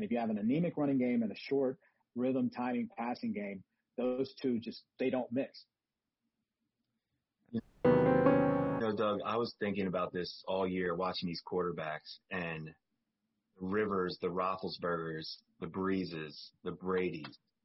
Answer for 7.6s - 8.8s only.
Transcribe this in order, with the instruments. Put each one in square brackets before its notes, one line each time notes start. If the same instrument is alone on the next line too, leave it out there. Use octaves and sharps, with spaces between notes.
[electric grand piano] E2 C3 D#3 F#3 [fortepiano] B3
[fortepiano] C4
C#4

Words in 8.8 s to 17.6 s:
know, Doug, I was thinking about this all year watching these quarterbacks and Rivers, the Roethlisbergers, the Breeses, the Brady's.